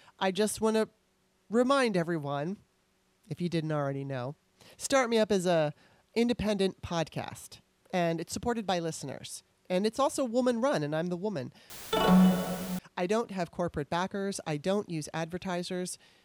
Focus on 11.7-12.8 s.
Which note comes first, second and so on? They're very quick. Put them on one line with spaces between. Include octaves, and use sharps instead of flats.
A4 E4 F#4 B4 F#3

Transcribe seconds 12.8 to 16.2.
I don't have corporate backers. I don't use advertisers.